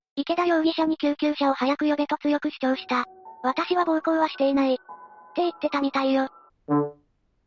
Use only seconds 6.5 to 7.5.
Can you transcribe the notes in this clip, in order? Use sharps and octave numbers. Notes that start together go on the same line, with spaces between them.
D3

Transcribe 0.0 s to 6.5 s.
池田容疑者に救急車を早く呼べと強く主張した。私は暴行はしていない。って言ってたみたいよ。